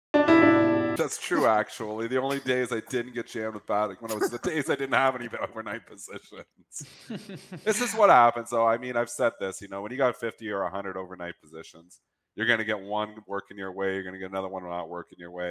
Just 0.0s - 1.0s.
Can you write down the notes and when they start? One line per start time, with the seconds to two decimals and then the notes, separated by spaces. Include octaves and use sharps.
0.14 D4
0.28 E4
0.42 D4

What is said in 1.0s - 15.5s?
that's true. Actually, the only days I didn't get jammed with bad when I was the days I didn't have any overnight positions. this is what happens, though. I mean, I've said this. You know, when you got 50 or 100 overnight positions, you're going to get one working your way. You're going to get another one not working your way.